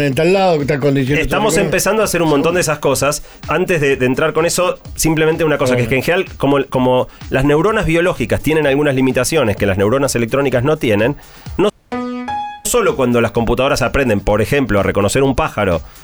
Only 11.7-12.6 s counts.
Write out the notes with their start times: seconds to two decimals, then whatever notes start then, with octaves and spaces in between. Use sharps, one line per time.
11.92 B3
12.28 G#5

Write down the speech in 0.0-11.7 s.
en tal lado, que tal condiciones. Estamos empezando a hacer un montón de esas cosas. Antes de, de entrar con eso, simplemente una cosa, que es que en general, como, como las neuronas biológicas tienen algunas limitaciones que las neuronas electrónicas no tienen, no